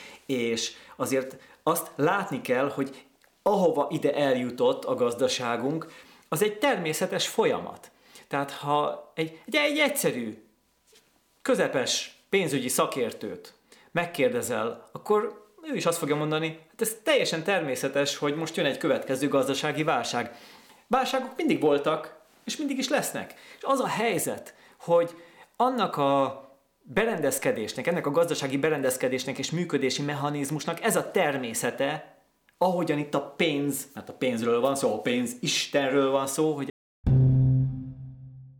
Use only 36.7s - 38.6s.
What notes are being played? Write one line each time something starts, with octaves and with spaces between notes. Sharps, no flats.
C3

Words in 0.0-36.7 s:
És azért azt látni kell, hogy ahova ide eljutott a gazdaságunk, az egy természetes folyamat. Tehát ha egy, egy, egy egyszerű, közepes pénzügyi szakértőt megkérdezel, akkor ő is azt fogja mondani, hát ez teljesen természetes, hogy most jön egy következő gazdasági válság. Válságok mindig voltak, és mindig is lesznek. És az a helyzet, hogy annak a berendezkedésnek, ennek a gazdasági berendezkedésnek és működési mechanizmusnak ez a természete, ahogyan itt a pénz, mert a pénzről van szó, a pénz Istenről van szó, hogy